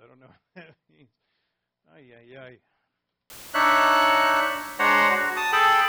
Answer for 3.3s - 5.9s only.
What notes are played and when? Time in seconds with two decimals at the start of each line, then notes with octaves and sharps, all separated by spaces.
3.54 D4 D#4 C#5 E5 F#6
4.79 G#3 D4 C5 C#5 F#5 A#5
5.11 F#4
5.37 A5 D#6
5.53 G#4 A4 G5 A5 B5